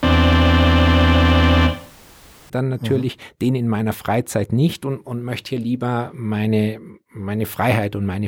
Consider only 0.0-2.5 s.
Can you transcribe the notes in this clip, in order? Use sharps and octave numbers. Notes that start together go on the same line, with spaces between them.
E2 C4 D4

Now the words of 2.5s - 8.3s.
dann natürlich, mhm. den in meiner Freizeit nicht und, und möchte hier lieber meine, meine Freiheit und meine